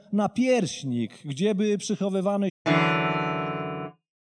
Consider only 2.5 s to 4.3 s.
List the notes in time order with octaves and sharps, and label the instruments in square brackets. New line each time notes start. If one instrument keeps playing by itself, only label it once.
[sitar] F#2 D3 E3